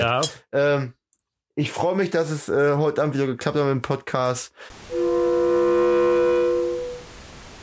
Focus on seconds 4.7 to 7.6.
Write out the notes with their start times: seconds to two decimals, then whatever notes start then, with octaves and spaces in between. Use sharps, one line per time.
4.92 F4 B4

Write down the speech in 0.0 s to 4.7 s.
ja. Ähm, ich freue mich, dass es äh, heute Abend wieder geklappt hat mit dem Podcast.